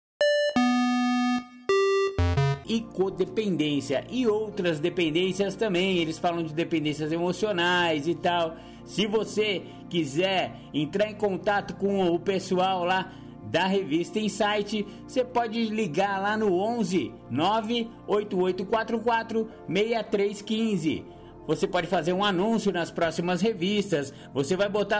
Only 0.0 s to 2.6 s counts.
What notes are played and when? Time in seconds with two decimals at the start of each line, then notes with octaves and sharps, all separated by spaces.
0.21 D5
0.56 B3
1.69 G4
2.19 F2
2.37 C#3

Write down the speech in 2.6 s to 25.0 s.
e codependência e outras dependências também. Eles falam de dependências emocionais e tal. Se você quiser entrar em contato com o pessoal lá da revista Insight, você pode ligar lá no 11 98844 6315. Você pode fazer um anúncio nas próximas revistas. Você vai botar